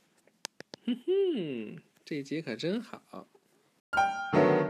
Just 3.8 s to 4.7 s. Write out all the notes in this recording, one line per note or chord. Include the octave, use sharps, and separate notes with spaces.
G5 F6
D3 D#3 F#3 A3 B3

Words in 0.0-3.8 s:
哼哼，这集可真好！